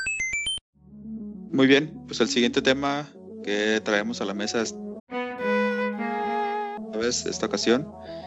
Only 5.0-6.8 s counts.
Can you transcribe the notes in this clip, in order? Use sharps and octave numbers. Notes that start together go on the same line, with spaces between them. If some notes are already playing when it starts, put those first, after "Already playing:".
B3
G#3 B4
A#3 G#4
A#3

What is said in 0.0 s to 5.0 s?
Muy bien, pues el siguiente tema que traemos a la mesa esta